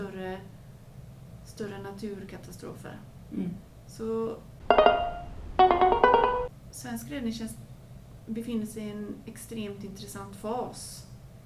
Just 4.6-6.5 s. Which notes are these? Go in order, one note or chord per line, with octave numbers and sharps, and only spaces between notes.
F5
D#5
F5
F#4
F4
F#4
A#4
B4
A#4
B4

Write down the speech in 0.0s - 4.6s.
större, större naturkatastrofer. Mm. Så